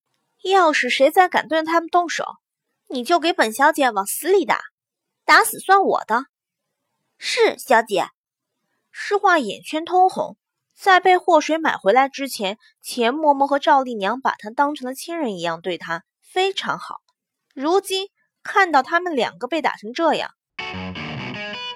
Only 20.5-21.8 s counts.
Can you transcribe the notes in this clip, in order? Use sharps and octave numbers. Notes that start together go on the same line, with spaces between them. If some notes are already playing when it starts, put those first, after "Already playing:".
F#4 A4
F#2
D#2 D3
C2 B2
G#3
B4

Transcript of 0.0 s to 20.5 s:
要是谁再敢对他们动手，你就给本小姐往死里打，打死算我的。是小姐。诗画眼圈通红。在被祸水买回来之前，钱嬷嬷和赵丽娘把她当成了亲人一样对她，非常好。如今看到他们两个被打成这样，